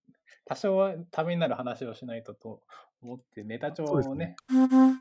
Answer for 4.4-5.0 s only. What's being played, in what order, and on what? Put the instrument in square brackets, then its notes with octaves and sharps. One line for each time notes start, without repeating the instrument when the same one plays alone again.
[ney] C4
C4